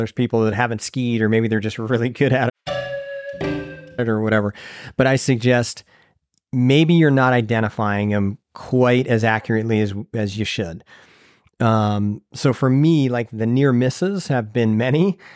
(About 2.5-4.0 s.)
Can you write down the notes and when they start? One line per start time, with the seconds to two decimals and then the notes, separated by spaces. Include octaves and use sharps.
2.67 C#5 D5 E5 F#5
3.41 D#2 D4 C5